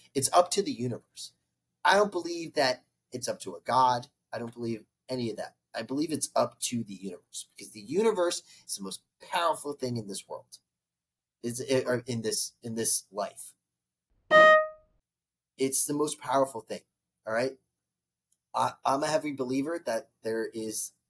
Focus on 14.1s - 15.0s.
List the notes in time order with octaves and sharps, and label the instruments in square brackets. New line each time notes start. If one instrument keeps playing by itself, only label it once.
[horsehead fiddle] D#5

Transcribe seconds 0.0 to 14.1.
it's up to the universe. I don't believe that it's up to a god. I don't believe any of that. I believe it's up to the universe because the universe is the most powerful thing in this world. Is eh, in this in this life.